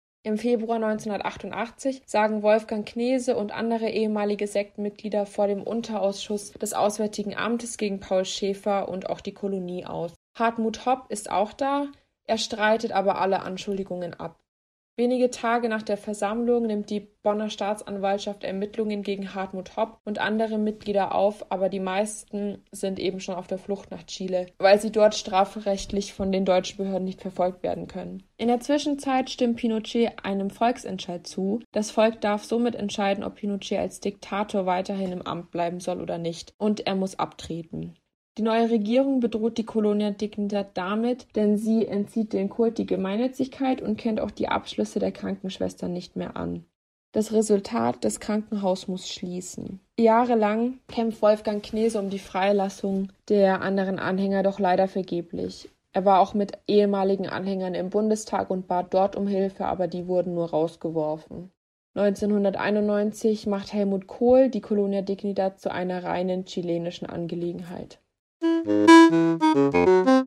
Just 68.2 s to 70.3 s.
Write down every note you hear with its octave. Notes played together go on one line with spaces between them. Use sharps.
E4
G#2
E4
E3
D#4
C#3
F2
F#3
C4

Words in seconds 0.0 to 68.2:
Im Februar 1988 sagen Wolfgang Knese und andere ehemalige Sektenmitglieder vor dem Unterausschuss des Auswärtigen Amtes gegen Paul Schäfer und auch die Kolonie aus. Hartmut Hopp ist auch da. Er streitet aber alle Anschuldigungen ab. Wenige Tage nach der Versammlung nimmt die Bonner Staatsanwaltschaft Ermittlungen gegen Hartmut Hopp und andere Mitglieder auf, aber die meisten sind eben schon auf der Flucht nach Chile, weil sie dort strafrechtlich von den deutschen Behörden nicht verfolgt werden können. In der Zwischenzeit stimmt Pinochet einem Volksentscheid zu. Das Volk darf somit entscheiden, ob Pinochet als Diktator weiterhin im Amt bleiben soll oder nicht, und er muss abtreten. Die neue Regierung bedroht die Colonia Dignidad damit, denn sie entzieht den Kult die Gemeinnützigkeit und kennt auch die Abschlüsse der Krankenschwestern nicht mehr an. Das Resultat, das Krankenhaus muss schließen. Jahrelang kämpft Wolfgang Knese um die Freilassung der anderen Anhänger, doch leider vergeblich. Er war auch mit ehemaligen Anhängern im Bundestag und bat dort um Hilfe, aber die wurden nur rausgeworfen. 1991 macht Helmut Kohl die Colonia Dignidad zu einer reinen chilenischen Angelegenheit.